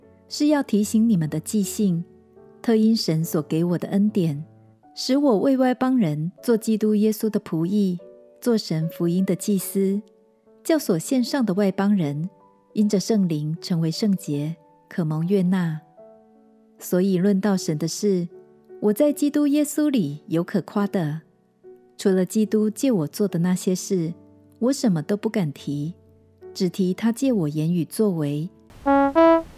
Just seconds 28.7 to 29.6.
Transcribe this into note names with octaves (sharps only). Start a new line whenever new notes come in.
C#4
E4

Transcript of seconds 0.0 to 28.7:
是要提醒你们的记性，特因神所给我的恩典，使我为外邦人做基督耶稣的仆役，做神福音的祭司，教所献上的外邦人因着圣灵成为圣洁，可蒙悦纳。所以论到神的事。我在基督耶稣里有可夸的，除了基督借我做的那些事，我什么都不敢提，只提他借我言语作为，